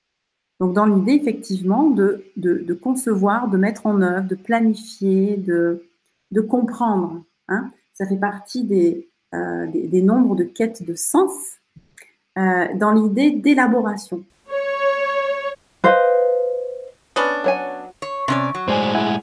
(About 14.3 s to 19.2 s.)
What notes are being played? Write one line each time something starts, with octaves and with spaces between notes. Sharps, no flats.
C#5
B4 C5 D#5 F5
B3 C#4 D4
F#3 C#5 G#5
C#5
C3 C#4 D5
F#3
A2 G#3 C5 D5 G#5
E4 F#5 G#5